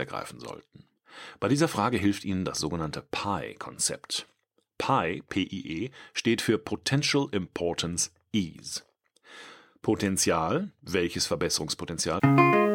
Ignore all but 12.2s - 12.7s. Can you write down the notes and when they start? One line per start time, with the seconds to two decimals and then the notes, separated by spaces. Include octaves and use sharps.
12.23 C#3
12.38 F4
12.53 G#3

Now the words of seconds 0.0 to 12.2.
ergreifen sollten? Bei dieser Frage hilft Ihnen das sogenannte PIE-Konzept. PIE, PIE, steht für Potential Importance Ease. Potenzial, welches Verbesserungspotenzial